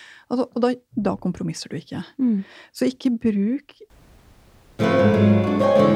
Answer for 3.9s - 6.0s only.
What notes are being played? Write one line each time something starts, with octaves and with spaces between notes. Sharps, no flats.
C#3 F3 A3 C4 F4 B4
G#2
F#3 G#3 F4 G#4
D4 F#4
C5 C#5 D#5 F5 G5 G#5
D3 E3 G#3 A3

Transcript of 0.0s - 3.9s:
altså, Og da, da kompromisser du ikke. Mm. Så ikke bruk